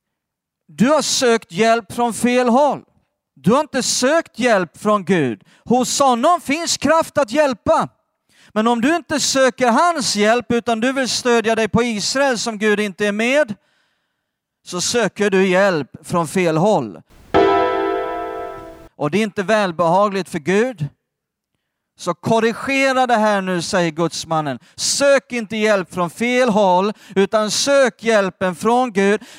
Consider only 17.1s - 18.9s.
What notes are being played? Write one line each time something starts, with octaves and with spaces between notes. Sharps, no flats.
E4 F4 G4 A4 B4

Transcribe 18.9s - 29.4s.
Och det är inte välbehagligt för Gud. Så korrigera det här nu, säger gudsmannen. Sök inte hjälp från fel håll, utan sök hjälpen från Gud.